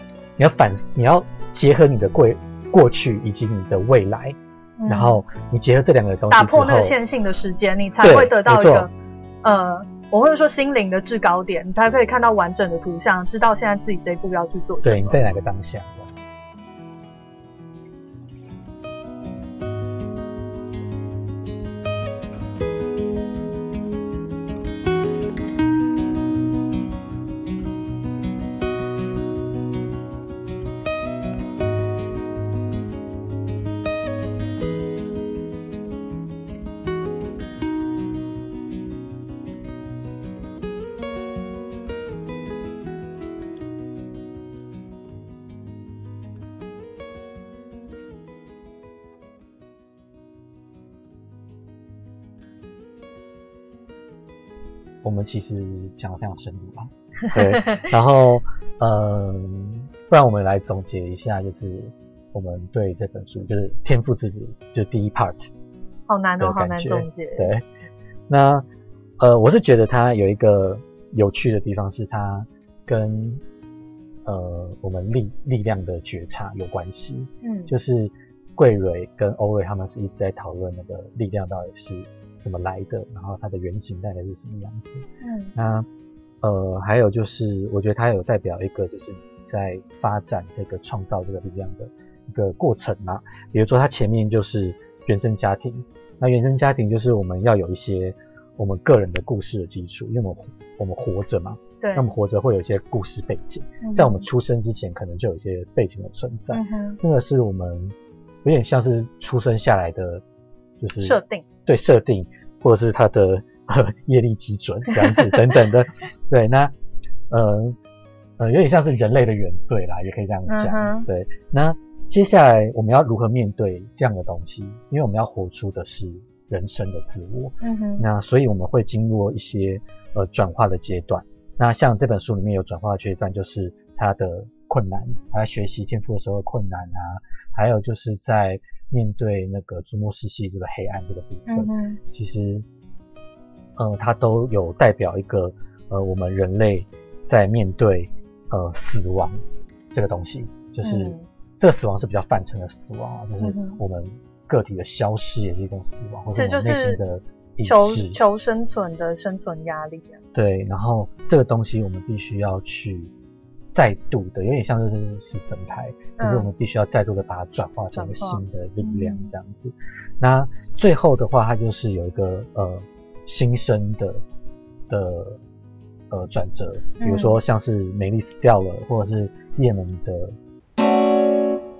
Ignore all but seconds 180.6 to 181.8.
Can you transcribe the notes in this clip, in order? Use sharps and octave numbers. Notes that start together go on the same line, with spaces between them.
A3 C4 C#4 F#4 C#5 D5